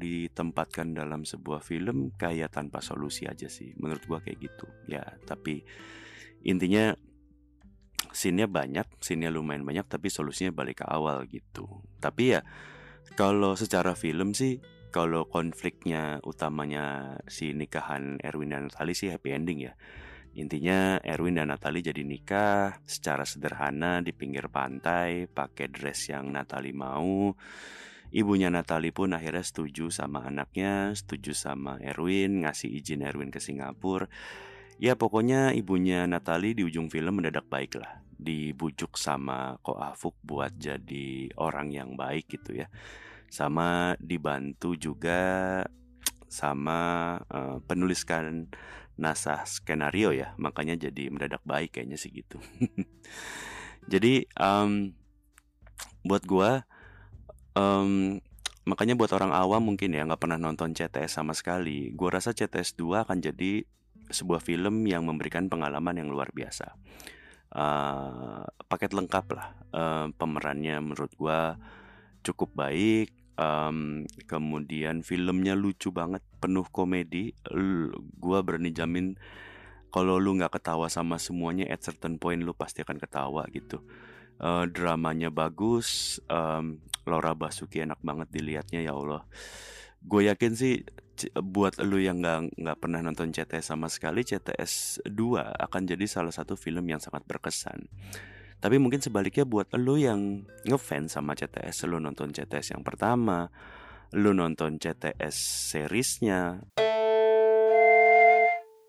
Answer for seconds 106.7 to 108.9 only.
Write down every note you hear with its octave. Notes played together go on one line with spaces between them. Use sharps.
A3
F5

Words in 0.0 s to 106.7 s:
ditempatkan dalam sebuah film kayak tanpa solusi aja sih. Menurut gua kayak gitu. Ya tapi intinya scene-nya banyak scene-nya lumayan banyak tapi solusinya balik ke awal gitu. Tapi ya kalau secara film sih kalau konfliknya utamanya si nikahan Erwin dan Natali sih happy ending ya. Intinya Erwin dan Natali jadi nikah secara sederhana di pinggir pantai, pakai dress yang Natali mau. Ibunya Natali pun akhirnya setuju sama anaknya, setuju sama Erwin, ngasih izin Erwin ke Singapura. Ya pokoknya ibunya Natali di ujung film mendadak baik lah. Dibujuk sama Ko Afuk buat jadi orang yang baik gitu ya. Sama dibantu juga sama uh, penuliskan nasah skenario ya. Makanya jadi mendadak baik kayaknya sih gitu. jadi um, buat gua um, makanya buat orang awam mungkin ya nggak pernah nonton CTS sama sekali. Gue rasa CTS 2 akan jadi sebuah film yang memberikan pengalaman yang luar biasa. Uh, paket lengkap lah uh, pemerannya menurut gue cukup baik. Um, kemudian filmnya lucu banget penuh komedi. Gue berani jamin kalau lu nggak ketawa sama semuanya at certain point lu pasti akan ketawa gitu. Uh, dramanya bagus um, Laura Basuki enak banget dilihatnya ya Allah gue yakin sih buat lu yang nggak nggak pernah nonton CTS sama sekali CTS 2 akan jadi salah satu film yang sangat berkesan tapi mungkin sebaliknya buat lu yang ngefans sama CTS lu nonton CTS yang pertama lu nonton CTS seriesnya